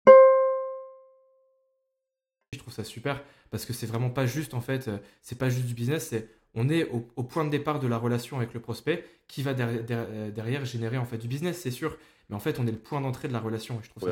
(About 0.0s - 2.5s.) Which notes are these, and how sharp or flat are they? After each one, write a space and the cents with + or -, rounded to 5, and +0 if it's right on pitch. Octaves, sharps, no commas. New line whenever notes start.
C5 +15